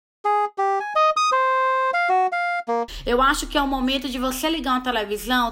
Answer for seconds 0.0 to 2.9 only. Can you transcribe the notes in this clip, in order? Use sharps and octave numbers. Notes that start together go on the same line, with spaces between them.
G#4
G4
G#5
D#5
D#6
C5
F5
F#4
F5
A#3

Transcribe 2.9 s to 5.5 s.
Eu acho que é o momento de você ligar uma televisão.